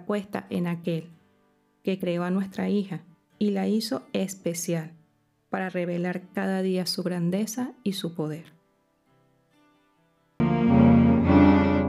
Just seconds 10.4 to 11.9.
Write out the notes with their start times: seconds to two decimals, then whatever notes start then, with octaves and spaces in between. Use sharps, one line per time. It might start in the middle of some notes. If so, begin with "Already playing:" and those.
Already playing: D2 F3 A#3
10.67 F2 C#3 G3
11.22 F2 C#3 G3 D4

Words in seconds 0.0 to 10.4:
puesta en aquel que creó a nuestra hija y la hizo especial para revelar cada día su grandeza y su poder.